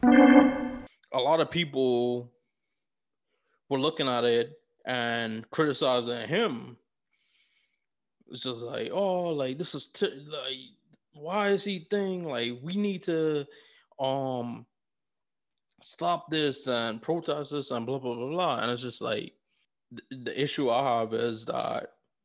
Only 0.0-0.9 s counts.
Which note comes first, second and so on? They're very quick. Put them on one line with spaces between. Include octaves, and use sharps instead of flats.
B3 D4 C5 C#4